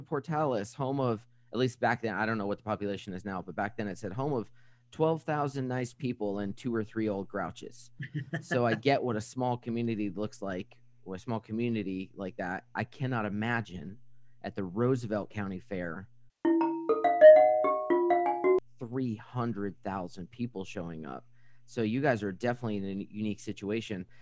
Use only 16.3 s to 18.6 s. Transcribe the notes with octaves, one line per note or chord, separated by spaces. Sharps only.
E4
A#5
A4
F5
D#5
F#5
G4
F4
F5
G#5
F#4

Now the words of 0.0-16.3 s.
Portales, home of." At least back then, I don't know what the population is now, but back then it said home of 12,000 nice people and two or three old grouches. so I get what a small community looks like or a small community like that, I cannot imagine at the Roosevelt County Fair